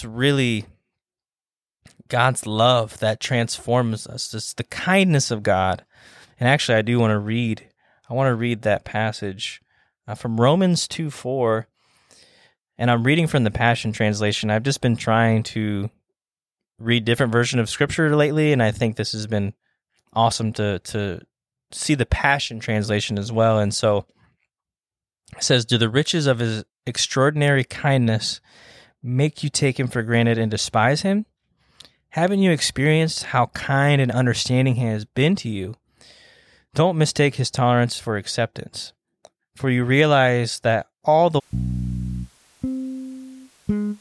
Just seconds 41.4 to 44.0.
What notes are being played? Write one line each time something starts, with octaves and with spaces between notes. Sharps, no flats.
B1
C4
G#3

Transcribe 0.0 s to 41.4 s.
really God's love that transforms us, it's the kindness of God. And actually, I do want to read, I want to read that passage uh, from Romans 2 4. And I'm reading from the Passion Translation. I've just been trying to read different version of scripture lately, and I think this has been awesome to to see the Passion Translation as well. And so it says, Do the riches of his extraordinary kindness make you take him for granted and despise him? Haven't you experienced how kind and understanding he has been to you? Don't mistake his tolerance for acceptance, for you realize that all the